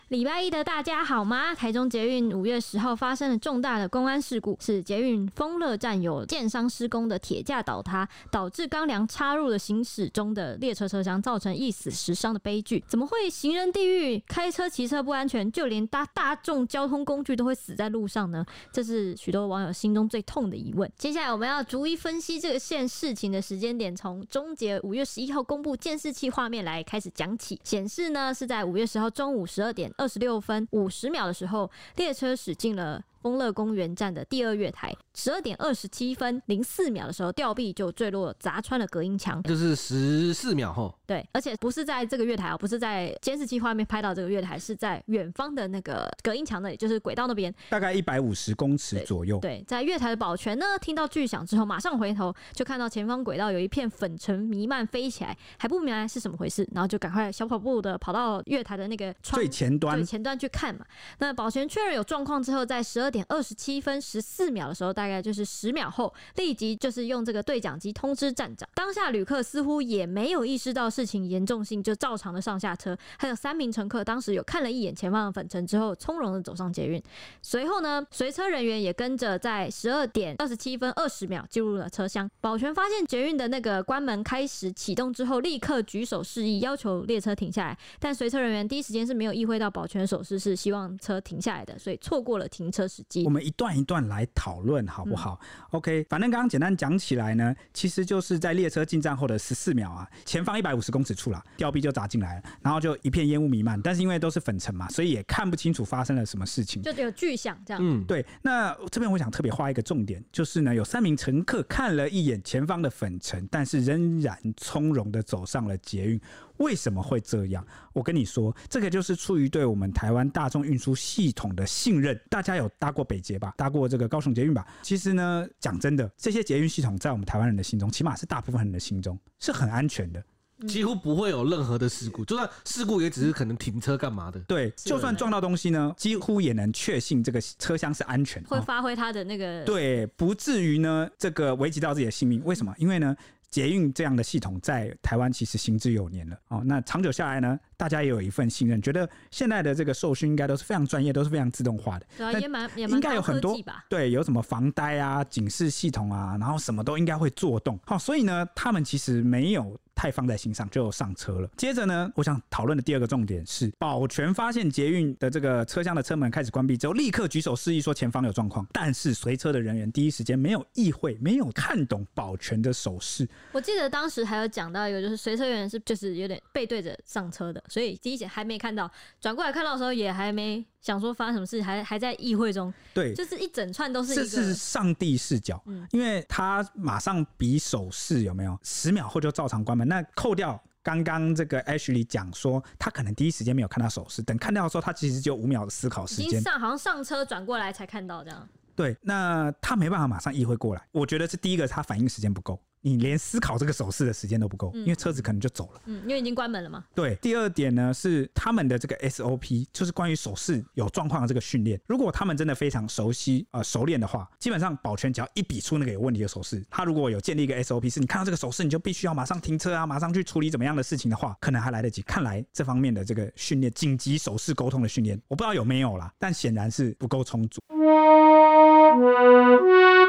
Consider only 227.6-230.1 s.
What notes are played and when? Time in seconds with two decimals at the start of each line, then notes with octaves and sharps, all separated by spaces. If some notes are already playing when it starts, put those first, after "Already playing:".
227.72 D#4
228.90 B3
229.59 F#4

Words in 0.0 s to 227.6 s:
礼拜一的大家好吗？台中捷运五月十号发生了重大的公安事故，是捷运丰乐站有建商施工的铁架倒塌，导致钢梁插入了行驶中的列车车厢，造成一死十伤的悲剧。怎么会行人地狱？开车骑车不安全，就连搭大众交通工具都会死在路上呢？这是许多网友心中最痛的疑问。接下来我们要逐一分析这个现事情的时间点，从终结五月十一。一号公布监视器画面来开始讲起，显示呢是在五月十号中午十二点二十六分五十秒的时候，列车驶进了。丰乐公园站的第二月台，十二点二十七分零四秒的时候，吊臂就坠落，砸穿了隔音墙，就是十四秒后。对，而且不是在这个月台啊，不是在监视器画面拍到这个月台，是在远方的那个隔音墙那里，就是轨道那边，大概一百五十公尺左右对。对，在月台的保全呢，听到巨响之后，马上回头就看到前方轨道有一片粉尘弥漫飞起来，还不明白是什么回事，然后就赶快小跑步的跑到月台的那个窗最前端，最前端去看嘛。那保全确认有状况之后，在十二点二十七分十四秒的时候，大概就是十秒后，立即就是用这个对讲机通知站长。当下旅客似乎也没有意识到事情严重性，就照常的上下车。还有三名乘客当时有看了一眼前方的粉尘之后，从容的走上捷运。随后呢，随车人员也跟着在十二点二十七分二十秒进入了车厢。保全发现捷运的那个关门开始启动之后，立刻举手示意，要求列车停下来。但随车人员第一时间是没有意会到保全手势是希望车停下来的，所以错过了停车我们一段一段来讨论好不好？嗯，OK，反正刚刚简单讲起来呢，其实就是在列车进站后的十四秒啊，前方一百五十公尺处啦，吊臂就砸进来了，然后就一片烟雾弥漫，但是因为都是粉尘嘛，所以也看不清楚发生了什么事情，就只有巨响这样。嗯，对。那这边我想特别画一个重点，就是呢，有三名乘客看了一眼前方的粉尘，但是仍然从容的走上了捷运。为什么会这样？我跟你说，这个就是出于对我们台湾大众运输系统的信任。大家有搭过北捷吧？搭过这个高雄捷运吧？其实呢，讲真的，这些捷运系统在我们台湾人的心中，起码是大部分人的心中，是很安全的，几乎不会有任何的事故。就算事故，也只是可能停车干嘛的。对，就算撞到东西呢，几乎也能确信这个车厢是安全的，会发挥它的那个对，不至于呢这个危及到自己的性命。为什么？因为呢。捷运这样的系统在台湾其实行之有年了哦，那长久下来呢，大家也有一份信任，觉得现在的这个受训应该都是非常专业，都是非常自动化的。对啊，也蛮也蛮应该有很多对，有什么防呆啊、警示系统啊，然后什么都应该会做动。好，所以呢，他们其实没有。太放在心上，就上车了。接着呢，我想讨论的第二个重点是，保全发现捷运的这个车厢的车门开始关闭之后，立刻举手示意说前方有状况。但是随车的人员第一时间没有意会，没有看懂保全的手势。我记得当时还有讲到一个，就是随车员是就是有点背对着上车的，所以第一时间还没看到，转过来看到的时候也还没。想说发生什么事，还还在议会中，对，就是一整串都是这是上帝视角，嗯，因为他马上比手势有没有？十秒后就照常关门。那扣掉刚刚这个 Ashley 讲说，他可能第一时间没有看到手势，等看到的时候，他其实就五秒的思考时间，上好像上车转过来才看到这样。对，那他没办法马上议会过来，我觉得是第一个，他反应时间不够。你连思考这个手势的时间都不够，因为车子可能就走了。嗯，因为已经关门了嘛。对，第二点呢是他们的这个 SOP，就是关于手势有状况的这个训练。如果他们真的非常熟悉呃熟练的话，基本上保全只要一比出那个有问题的手势，他如果有建立一个 SOP，是你看到这个手势你就必须要马上停车啊，马上去处理怎么样的事情的话，可能还来得及。看来这方面的这个训练，紧急手势沟通的训练，我不知道有没有啦，但显然是不够充足。